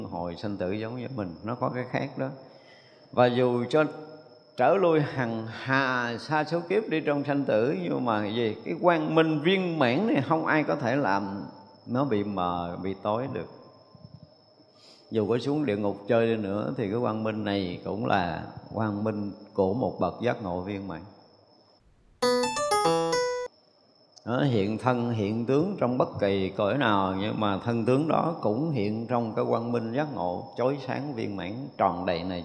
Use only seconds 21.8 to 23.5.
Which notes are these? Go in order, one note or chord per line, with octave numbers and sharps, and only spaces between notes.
B3
A5
D5
G#4
E3
B4